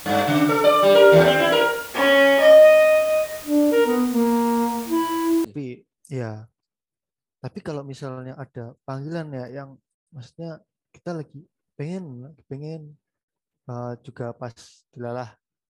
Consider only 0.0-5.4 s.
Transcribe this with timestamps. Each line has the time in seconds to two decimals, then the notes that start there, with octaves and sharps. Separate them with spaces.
0.06 G2
0.27 C#3
0.49 A4
0.64 D5
0.83 G3
0.95 A#4
1.12 D#2
1.26 C4
1.40 E4
1.52 A#4
1.94 C#4
2.40 D#5
3.44 D4
3.72 A#4
3.86 B3
4.11 A#3
4.88 E4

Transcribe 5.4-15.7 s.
tapi ya tapi kalau misalnya ada panggilan ya yang maksudnya kita lagi pengen pengen eh, juga pas dilalah